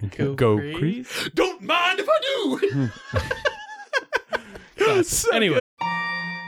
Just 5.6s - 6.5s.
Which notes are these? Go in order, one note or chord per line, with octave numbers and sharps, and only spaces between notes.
F3 A#5 D6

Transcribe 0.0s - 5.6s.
Go, Go crazy. crazy. Don't mind if I do. so Anyway.